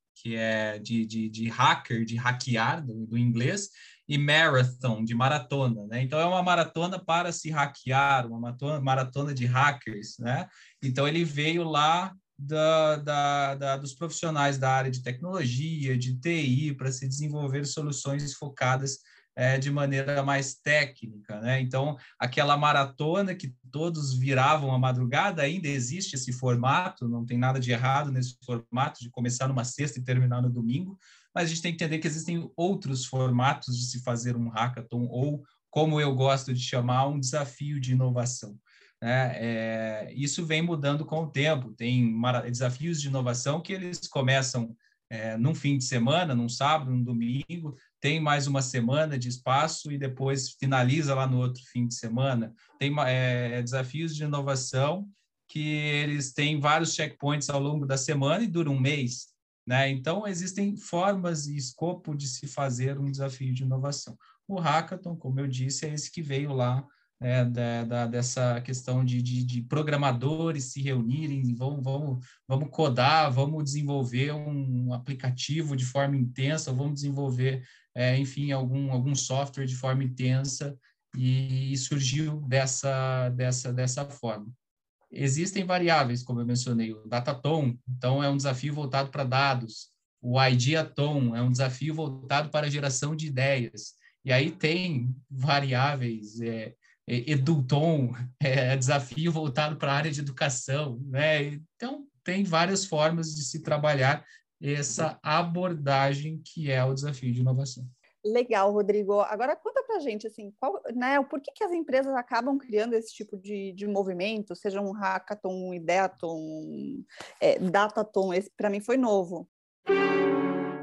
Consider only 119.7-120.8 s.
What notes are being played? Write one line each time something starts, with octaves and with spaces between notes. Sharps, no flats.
D3 F#3 C#4 G4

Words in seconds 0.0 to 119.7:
que é de, de, de hacker, de hackear, do, do inglês, e marathon, de maratona, né? Então é uma maratona para se hackear, uma maratona, maratona de hackers, né? Então ele veio lá da, da, da, dos profissionais da área de tecnologia, de TI, para se desenvolver soluções focadas é, de maneira mais técnica, né? Então, aquela maratona que todos viravam a madrugada, ainda existe esse formato, não tem nada de errado nesse formato de começar numa sexta e terminar no domingo, mas a gente tem que entender que existem outros formatos de se fazer um hackathon, ou, como eu gosto de chamar, um desafio de inovação. Né? É, isso vem mudando com o tempo. Tem desafios de inovação que eles começam é, num fim de semana, num sábado, num domingo, tem mais uma semana de espaço e depois finaliza lá no outro fim de semana. Tem é, desafios de inovação que eles têm vários checkpoints ao longo da semana e duram um mês. Né? Então, existem formas e escopo de se fazer um desafio de inovação. O hackathon, como eu disse, é esse que veio lá é, da, da, dessa questão de, de, de, programadores se reunirem, vamos, vamos, vamos codar, vamos desenvolver um aplicativo de forma intensa, vamos desenvolver, é, enfim, algum, algum software de forma intensa, e, surgiu dessa, dessa, dessa forma. Existem variáveis, como eu mencionei, o Dataton, então é um desafio voltado para dados, o Ideaton é um desafio voltado para a geração de ideias, e aí tem variáveis, é, Edulton, é, desafio voltado para a área de educação, né? Então, tem várias formas de se trabalhar essa abordagem que é o desafio de inovação. Legal, Rodrigo. Agora conta para gente assim, qual, né, por que, que as empresas acabam criando esse tipo de, de movimento, seja um hackathon, um ideathon, um é, datathon, esse para mim foi novo.